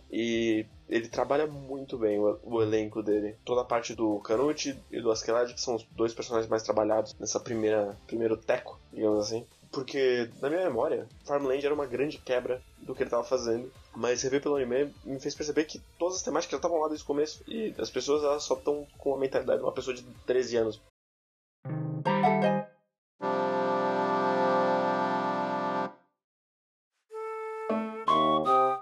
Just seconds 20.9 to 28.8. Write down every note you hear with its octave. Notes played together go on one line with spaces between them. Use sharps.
C3 D#3
D#3 G3 C5 A#5 B5
A4 E5 F#5
C5 D#5 G#5
C3 F3 G3 D4
A4
A3
D#2 E5 C6 C#6
C3 G5 D#6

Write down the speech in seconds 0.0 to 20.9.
E ele trabalha muito bem o, o elenco dele. Toda a parte do Canute e do Askeladd, que são os dois personagens mais trabalhados nessa primeira primeiro teco, digamos assim. Porque, na minha memória, Farmland era uma grande quebra do que ele estava fazendo. Mas rever pelo anime me fez perceber que todas as temáticas já estavam lá desde o começo. E as pessoas elas só estão com a mentalidade de uma pessoa de 13 anos